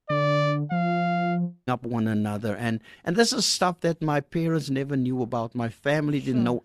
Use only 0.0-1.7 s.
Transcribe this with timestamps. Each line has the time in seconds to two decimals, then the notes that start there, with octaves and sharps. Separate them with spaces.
0.10 D3 D5
0.72 F3 F5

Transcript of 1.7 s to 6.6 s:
up one another, and and this is stuff that my parents never knew about. My family didn't know